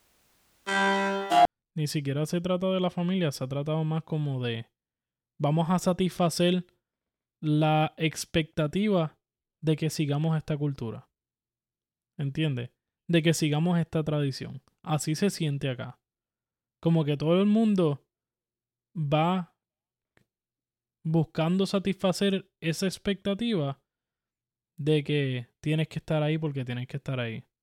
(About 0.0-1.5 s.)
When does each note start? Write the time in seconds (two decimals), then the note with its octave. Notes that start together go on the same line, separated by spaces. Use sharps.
0.67 G3
1.31 E3 F5